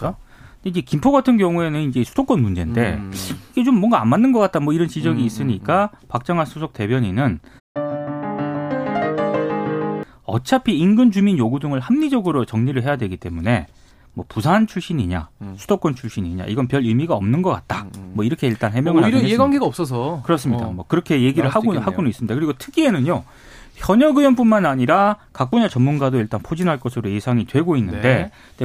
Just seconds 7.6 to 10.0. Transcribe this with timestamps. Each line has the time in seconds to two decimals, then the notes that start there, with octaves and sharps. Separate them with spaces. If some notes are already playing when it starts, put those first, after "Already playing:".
7.76 D3 D5
7.91 D3
8.07 D3
8.23 G#3
8.38 D3
8.55 D3
8.71 C4
8.86 G#3
8.95 F5
9.02 D#3 D#5
9.18 G#3 D5
9.34 D#3 C5
9.50 G#3
9.66 D#3
9.81 G#3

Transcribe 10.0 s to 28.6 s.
어차피 인근 주민 요구 등을 합리적으로 정리를 해야 되기 때문에 뭐 부산 출신이냐 음. 수도권 출신이냐 이건 별 의미가 없는 것 같다. 음. 음. 뭐 이렇게 일단 해명을 뭐 오히려 이해관계가 없어서 그렇습니다. 어. 뭐 그렇게 얘기를 하고 하고는 있습니다. 그리고 특이에는요. 현역 의원뿐만 아니라 각 분야 전문가도 일단 포진할 것으로 예상이 되고 있는데 네.